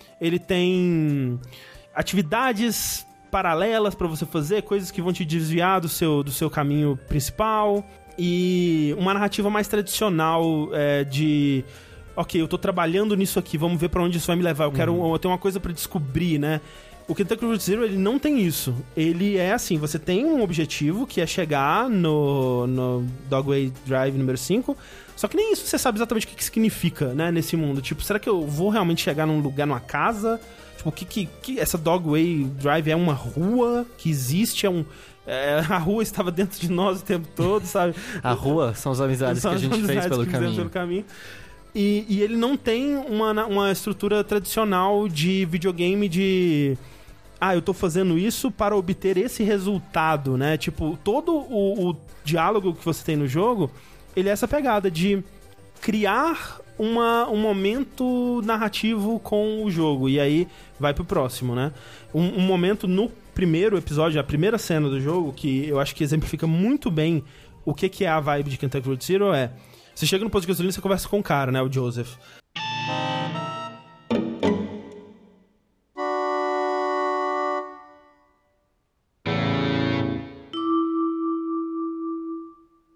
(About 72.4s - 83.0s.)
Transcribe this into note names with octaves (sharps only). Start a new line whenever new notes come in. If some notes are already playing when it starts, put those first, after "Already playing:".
A#2 D3 E3 A5
C4 D#4
E5 A#5
C2 A#2
F#2 G#3 B5
D4 F#4 B5
A1 E2 A2 C#3 A3
E4 D6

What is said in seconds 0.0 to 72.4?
ele tem atividades paralelas pra você fazer, coisas que vão te desviar do seu, do seu caminho principal e uma narrativa mais tradicional é, de ok, eu tô trabalhando nisso aqui, vamos ver pra onde isso vai me levar. Eu quero, eu tenho uma coisa pra descobrir, né? O Kentucky Route Zero, ele não tem isso. Ele é assim, você tem um objetivo, que é chegar no, no Dogway Drive número 5, só que nem isso você sabe exatamente o que, que significa, né, nesse mundo. Tipo, será que eu vou realmente chegar num lugar, numa casa? Tipo, o que que, que essa Dogway Drive é uma rua que existe? É um... é, a rua estava dentro de nós o tempo todo, sabe? A rua são as amizades São que a gente fez pelo caminho. pelo caminho. E, e ele não tem uma, uma estrutura tradicional de videogame de. Ah, eu tô fazendo isso para obter esse resultado, né? Tipo, todo o, o diálogo que você tem no jogo, ele é essa pegada de criar uma, um momento narrativo com o jogo. E aí vai pro próximo, né? Um, um momento no primeiro episódio, a primeira cena do jogo, que eu acho que exemplifica muito bem o que, que é a vibe de Kentucky Route Zero é... Você chega no posto de gasolina e você conversa com o cara, né? O Joseph.